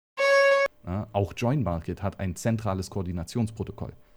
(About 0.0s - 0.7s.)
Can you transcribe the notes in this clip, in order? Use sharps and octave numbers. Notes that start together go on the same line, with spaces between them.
C#5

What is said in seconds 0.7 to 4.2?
ne, auch JoinMarket hat ein zentrales Koordinationsprotokoll.